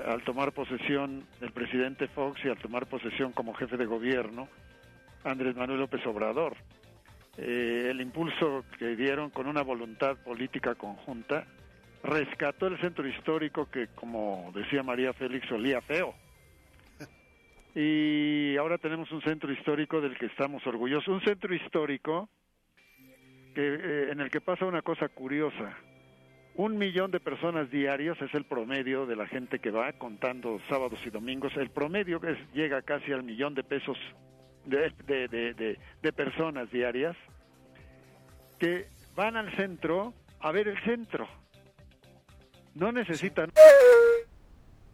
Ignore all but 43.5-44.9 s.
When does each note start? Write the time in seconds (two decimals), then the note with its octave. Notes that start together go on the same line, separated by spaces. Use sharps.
43.57 D#5
43.70 C#5
43.81 B4
43.93 A#4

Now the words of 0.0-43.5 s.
al tomar posesión el presidente Fox y al tomar posesión como jefe de gobierno Andrés Manuel López Obrador. Eh, el impulso que dieron con una voluntad política conjunta rescató el centro histórico que, como decía María Félix, olía feo. Y ahora tenemos un centro histórico del que estamos orgullosos. Un centro histórico que, eh, en el que pasa una cosa curiosa. Un millón de personas diarias es el promedio de la gente que va contando sábados y domingos. El promedio es, llega casi al millón de pesos de, de, personas diarias que van al centro a ver el centro. No necesitan